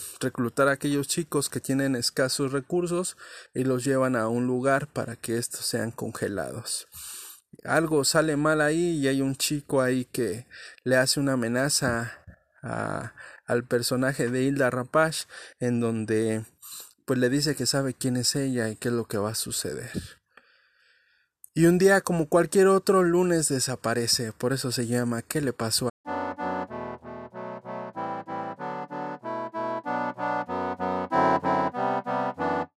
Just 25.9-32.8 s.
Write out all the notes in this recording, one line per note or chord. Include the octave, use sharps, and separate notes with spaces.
F#2 F#3 B3 D4
F#2 F#3 B3 D4
E2 B2 A3
E2 B2 A3
B2 F#3 A3
B2 F#3 A3
A2 E3 G3 C4 E4
A2 E3 G3 C4 E4
D3 F#3 B3 D4
D3 F#3 B3 D4
B2 A3 E4
B2 A3 E4
B2 F#3 B3 D4
B2 F#3 B3 D4
F#2 F#3 B3
F#2 F#3 B3
F#2 D3 F#3 C4 E4
F#2 D3 F#3 C4 E4
C3 G3 B3
C3 G3 B3
F#2 E3 B3 D4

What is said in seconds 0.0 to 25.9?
reclutar a aquellos chicos que tienen escasos recursos y los llevan a un lugar para que estos sean congelados. Algo sale mal ahí y hay un chico ahí que le hace una amenaza al personaje de Hilda Rapash en donde pues le dice que sabe quién es ella y qué es lo que va a suceder. Y un día como cualquier otro, lunes desaparece, por eso se llama ¿Qué le pasó